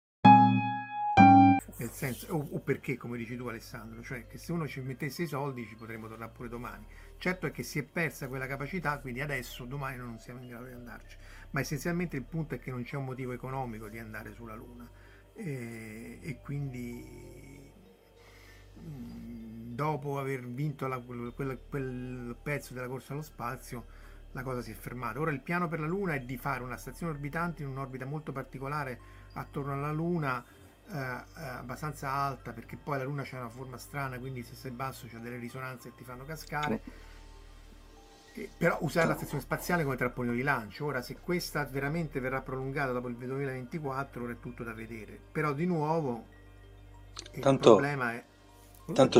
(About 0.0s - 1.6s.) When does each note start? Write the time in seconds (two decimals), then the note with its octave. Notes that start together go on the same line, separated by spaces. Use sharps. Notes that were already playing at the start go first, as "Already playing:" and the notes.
0.24 A#2 G3 C4 G#5
1.17 G#2 G3 A#3 C#4 G5